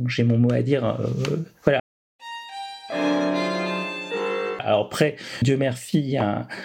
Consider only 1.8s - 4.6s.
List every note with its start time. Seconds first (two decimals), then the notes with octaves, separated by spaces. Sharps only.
2.21 A#5
2.51 G5
2.90 D3 F#3 C4 D4 A#4 D5 E5 G#5
3.32 D#3 F4 G#4 C5
3.65 A5
4.11 G3 F#4 G#4 A#4 C5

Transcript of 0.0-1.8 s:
J'ai mon mot à dire. Euh, voilà.